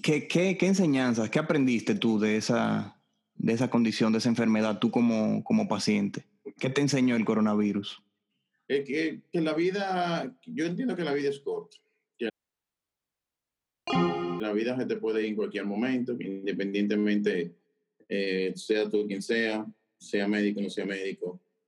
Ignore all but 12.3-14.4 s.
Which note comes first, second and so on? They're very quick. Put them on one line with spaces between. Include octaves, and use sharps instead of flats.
F4 G#4 C4 F3